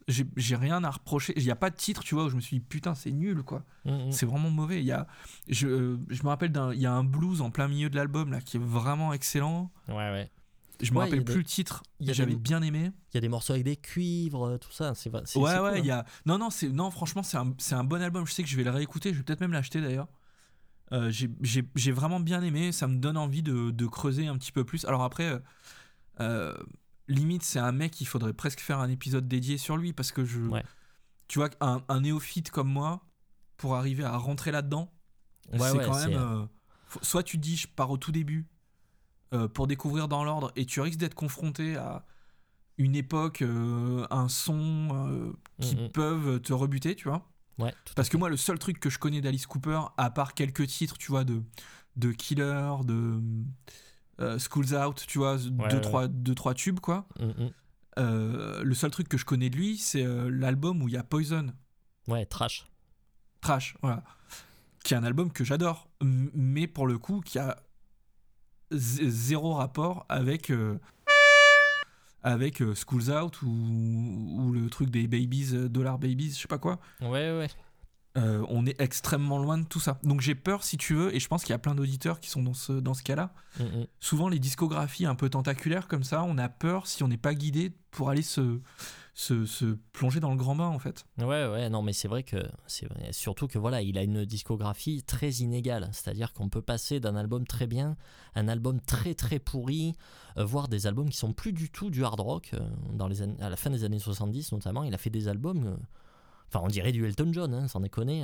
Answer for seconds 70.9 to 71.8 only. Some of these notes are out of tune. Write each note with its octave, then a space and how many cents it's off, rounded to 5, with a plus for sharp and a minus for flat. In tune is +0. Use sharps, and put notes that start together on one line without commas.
D5 -25